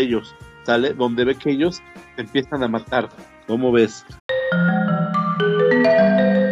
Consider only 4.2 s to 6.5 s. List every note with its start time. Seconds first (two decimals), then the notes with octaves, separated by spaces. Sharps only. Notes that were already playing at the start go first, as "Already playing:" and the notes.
4.29 C5
4.52 F3
4.68 G#3
4.88 E3
5.14 D6
5.40 G#4
5.60 B4
5.71 B3
5.84 E5
5.98 G3
6.18 C5
6.35 C5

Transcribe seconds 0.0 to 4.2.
ellos, Donde ve que ellos empiezan a matar. ¿Cómo ves?